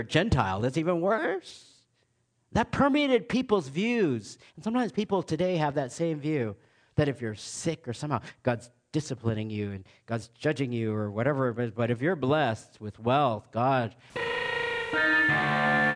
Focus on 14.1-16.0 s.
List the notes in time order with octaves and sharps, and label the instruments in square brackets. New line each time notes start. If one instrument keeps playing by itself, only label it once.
[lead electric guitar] A#4 B4
[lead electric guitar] D#4 [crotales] F6 G6 A6
[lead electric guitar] D2